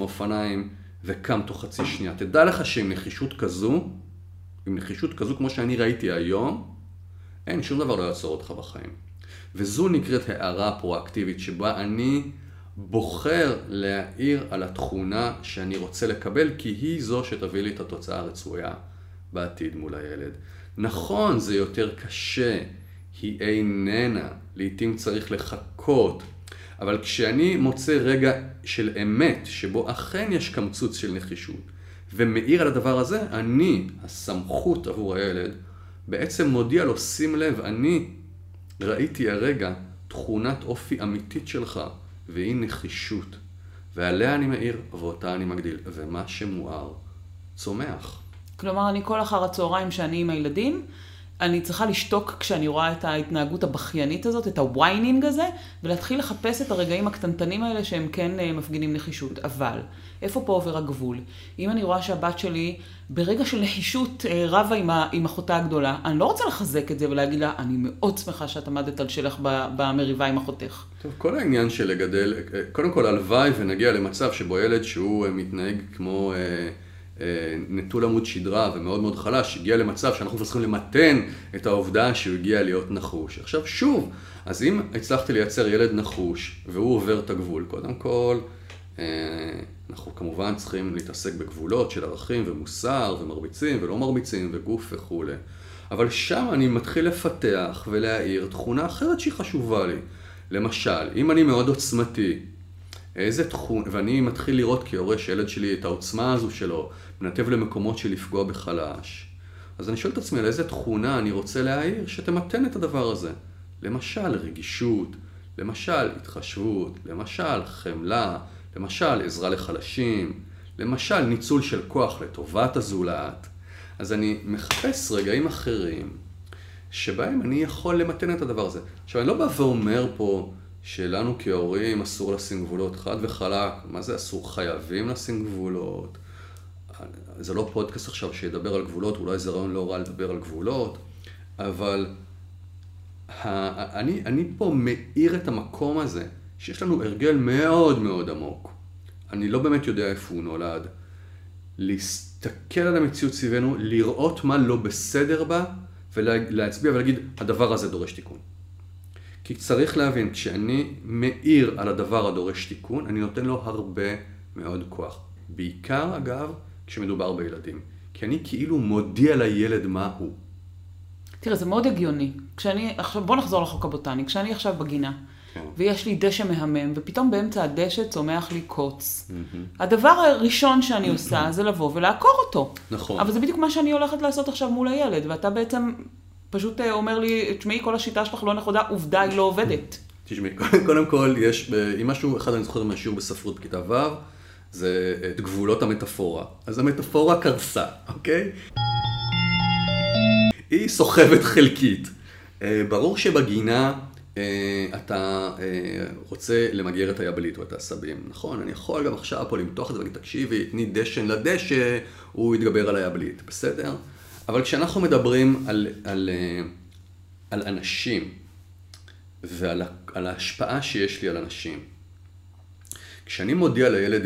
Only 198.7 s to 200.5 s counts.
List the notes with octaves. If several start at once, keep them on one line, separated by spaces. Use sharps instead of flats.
A#2 G#5
A#2 A5
F3 A5
A#2 G#5
A#2 D5
A3 E5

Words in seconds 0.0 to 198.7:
האופניים וקם תוך חצי שנייה. תדע לך שעם נחישות כזו, עם נחישות כזו כמו שאני ראיתי היום, אין, שום דבר לא יעצור אותך בחיים. וזו נקראת הערה פרואקטיבית, שבה אני בוחר להעיר על התכונה שאני רוצה לקבל, כי היא זו שתביא לי את התוצאה הרצויה בעתיד מול הילד. נכון, זה יותר קשה, היא איננה, לעתים צריך לחכות, אבל כשאני מוצא רגע של אמת, שבו אכן יש קמצוץ של נחישות, ומאיר על הדבר הזה, אני, הסמכות עבור הילד, בעצם מודיע לו, שים לב, אני ראיתי הרגע תכונת אופי אמיתית שלך, והיא נחישות. ועליה אני מאיר, ואותה אני מגדיל. ומה שמואר, צומח. כלומר, אני כל אחר הצהריים שאני עם הילדים, אני צריכה לשתוק כשאני רואה את ההתנהגות הבכיינית הזאת, את ה whining הזה, ולהתחיל לחפש את הרגעים הקטנטנים האלה שהם כן אה, מפגינים נחישות. אבל, איפה פה עובר הגבול? אם אני רואה שהבת שלי ברגע של נחישות אה, רבה עם, עם אחותה הגדולה, אני לא רוצה לחזק את זה ולהגיד לה, אני מאוד שמחה שאת עמדת על שלך במריבה עם אחותך. טוב, כל העניין של לגדל, אה, קודם כל הלוואי ונגיע למצב שבו ילד שהוא מתנהג כמו... אה, נטול עמוד שדרה ומאוד מאוד חלש, הגיע למצב שאנחנו צריכים למתן את העובדה שהוא הגיע להיות נחוש. עכשיו שוב, אז אם הצלחתי לייצר ילד נחוש והוא עובר את הגבול, קודם כל, אה, אנחנו כמובן צריכים להתעסק בגבולות של ערכים ומוסר ומרביצים ולא מרביצים וגוף וכולי. אבל שם אני מתחיל לפתח ולהאיר תכונה אחרת שהיא חשובה לי. למשל, אם אני מאוד עוצמתי, איזה תכון, ואני מתחיל לראות כהורה שילד שלי את העוצמה הזו שלו, מנתב למקומות של לפגוע בחלש. אז אני שואל את עצמי על איזה תכונה אני רוצה להעיר שתמתן את הדבר הזה. למשל רגישות, למשל התחשבות, למשל חמלה, למשל עזרה לחלשים, למשל ניצול של כוח לטובת הזולת. אז אני מחפש רגעים אחרים שבהם אני יכול למתן את הדבר הזה. עכשיו, אני לא בא ואומר פה שלנו כהורים אסור לשים גבולות חד וחלק. מה זה אסור? חייבים לשים גבולות. זה לא פודקאסט עכשיו שידבר על גבולות, אולי זה רעיון לא רע לדבר על גבולות, אבל. אני, אני פה מאיר את המקום הזה, שיש לנו הרגל מאוד מאוד עמוק. אני לא באמת יודע איפה הוא נולד. להסתכל על המציאות סביבנו, לראות מה לא בסדר בה, ולהצביע ולהגיד, הדבר הזה דורש תיקון. כי צריך להבין, כשאני מאיר על הדבר הדורש תיקון, אני נותן לו הרבה מאוד כוח. בעיקר, אגב, כשמדובר בילדים. כי אני כאילו מודיע לילד מה הוא. תראה, זה מאוד הגיוני. כשאני, עכשיו, בוא נחזור לחוק הבוטני. כשאני עכשיו בגינה, כן. ויש לי דשא מהמם, ופתאום באמצע הדשא צומח לי קוץ. Mm-hmm. הדבר הראשון שאני עושה זה לבוא ולעקור אותו. נכון. אבל זה בדיוק מה שאני הולכת לעשות עכשיו מול הילד, ואתה בעצם פשוט אה, אומר לי, תשמעי, כל השיטה שלך לא נכונה, עובדה, היא לא עובדת. תשמעי, קודם כל, יש, אם משהו, אחד אני זוכר מהשיעור בספרות בכיתה ו', זה את גבולות המטאפורה. אז המטאפורה קרסה, אוקיי?